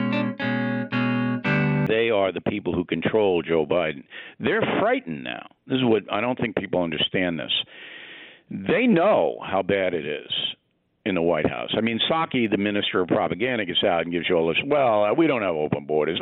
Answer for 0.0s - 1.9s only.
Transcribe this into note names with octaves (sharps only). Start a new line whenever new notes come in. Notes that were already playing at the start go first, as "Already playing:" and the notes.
Already playing: B2 G#3 C#4
D4
B2 G#3 C#4
B2 G#3 C#4
D2 D3 G3 B3 D4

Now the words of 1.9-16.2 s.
They are the people who control Joe Biden. They're frightened now. This is what I don't think people understand this. They know how bad it is in the White House. I mean, Psaki, the minister of propaganda, gets out and gives you all this. Well, we don't have open borders.